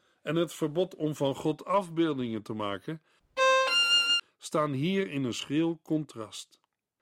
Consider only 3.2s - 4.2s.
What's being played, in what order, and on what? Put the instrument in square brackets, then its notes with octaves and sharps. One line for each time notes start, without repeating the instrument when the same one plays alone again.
[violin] C5
F6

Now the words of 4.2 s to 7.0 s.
staan hier in een schril contrast.